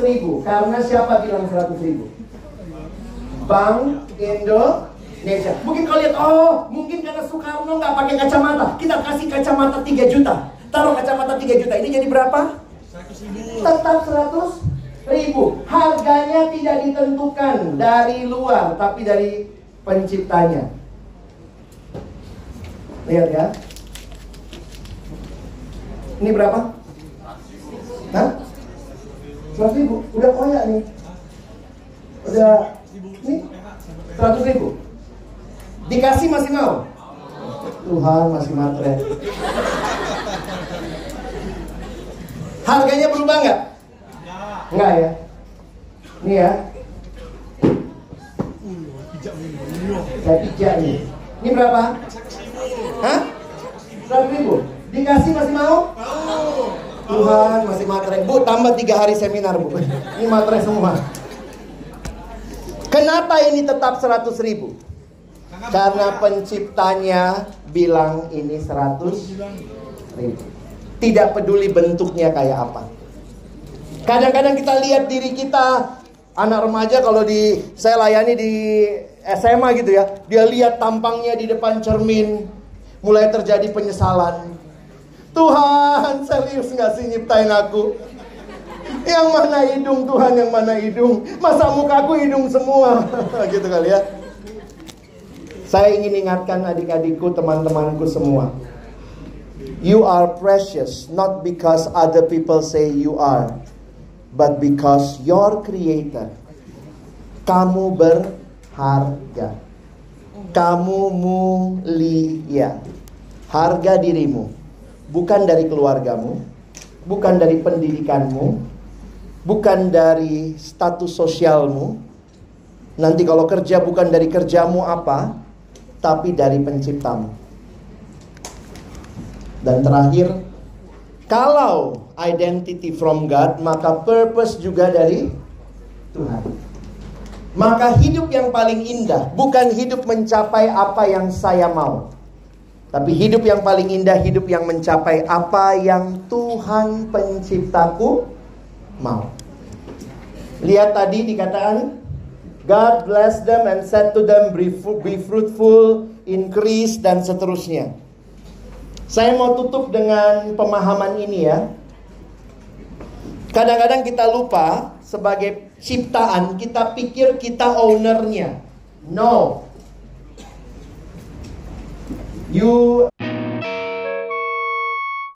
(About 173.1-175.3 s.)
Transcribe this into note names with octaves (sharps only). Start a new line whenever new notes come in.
A#2 B3 D#4
A#4 E5
C#5
C#6